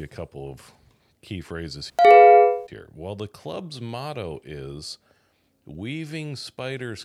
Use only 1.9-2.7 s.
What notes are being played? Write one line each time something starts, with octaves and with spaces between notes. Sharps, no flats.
F5
G#4
B4